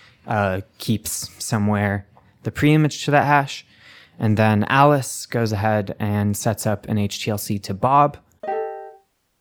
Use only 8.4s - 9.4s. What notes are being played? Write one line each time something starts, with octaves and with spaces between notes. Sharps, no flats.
G4 A4 D#5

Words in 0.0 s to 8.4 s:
uh, keeps somewhere the pre-image to that hash, and then Alice goes ahead and sets up an HTLC to Bob,